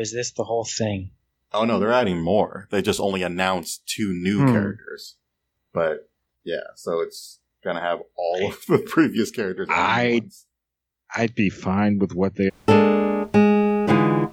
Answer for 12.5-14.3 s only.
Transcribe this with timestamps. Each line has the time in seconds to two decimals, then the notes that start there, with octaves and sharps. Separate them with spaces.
12.68 G#3 A#3 D4 A4
13.34 G#3
13.87 D3 E3 G#3 D#4 F4 B4